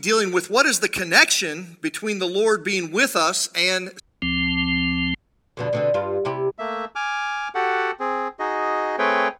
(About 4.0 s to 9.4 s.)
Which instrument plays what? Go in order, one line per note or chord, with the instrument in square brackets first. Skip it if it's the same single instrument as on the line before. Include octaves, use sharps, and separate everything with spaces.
[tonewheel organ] D2 F3 C4
[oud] F2 B2 D3
B2 D3 C4
G2 F4
C3 E4 G4
[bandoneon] A3 A#3 E5
G#5 D6 F6
F#4 G4 A4 F#5
C4 G#4
D#4 F#4 G#4 D#5
A3 C4 G#4 B4 C#5 G5